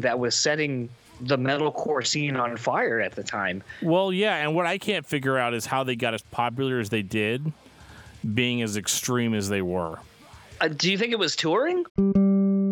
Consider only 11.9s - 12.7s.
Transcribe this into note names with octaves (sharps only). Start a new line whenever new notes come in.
G3
G3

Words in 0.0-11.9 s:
that was setting the metalcore scene on fire at the time. Well, yeah, and what I can't figure out is how they got as popular as they did, being as extreme as they were. Uh, do you think it was touring?